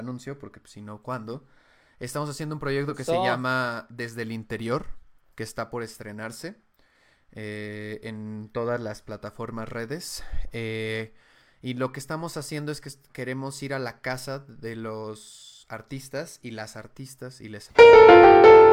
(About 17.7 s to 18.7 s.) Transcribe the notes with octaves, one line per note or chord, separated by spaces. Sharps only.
A#4
A4
F4
G4
A4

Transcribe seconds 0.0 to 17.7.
anuncio porque pues, si no, ¿cuándo? Estamos haciendo un proyecto que se llama Desde el Interior, que está por estrenarse eh, en todas las plataformas redes. Eh, y lo que estamos haciendo es que queremos ir a la casa de los artistas y las artistas y les